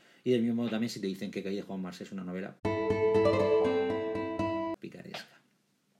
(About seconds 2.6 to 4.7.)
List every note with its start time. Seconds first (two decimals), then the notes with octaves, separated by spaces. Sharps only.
2.65 E4 A4
2.90 E4 A4
3.14 E4 A4
3.25 D5
3.33 C5
3.39 E4 A4
3.64 C4
3.90 E4
4.15 E4
4.39 E4